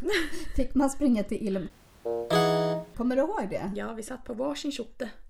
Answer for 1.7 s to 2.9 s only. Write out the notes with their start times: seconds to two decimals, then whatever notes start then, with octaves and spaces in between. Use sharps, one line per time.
2.05 A#2
2.31 E3 D#4 G#4 F#5